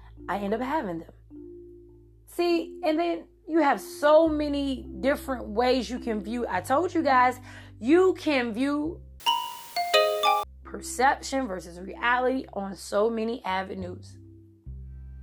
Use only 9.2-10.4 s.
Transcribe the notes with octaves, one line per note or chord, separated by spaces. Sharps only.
A#5 B5 F#7
F5
G#4 C5 D#5 D#6 D#7 F#7
G5 G#5 D6